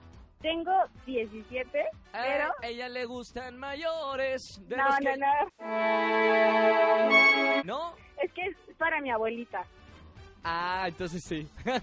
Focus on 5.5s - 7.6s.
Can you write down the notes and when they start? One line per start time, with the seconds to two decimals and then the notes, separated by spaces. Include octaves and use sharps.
5.64 A3 E4 G#4
7.10 C#4 E4 G#4 C#6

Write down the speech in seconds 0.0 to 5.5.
Tengo 17, Ah, pero A ella le gustan mayores. de No, los no, no.